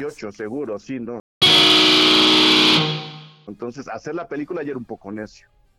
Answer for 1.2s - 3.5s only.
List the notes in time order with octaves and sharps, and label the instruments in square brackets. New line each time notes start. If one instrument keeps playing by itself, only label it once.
[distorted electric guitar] D#3 F#4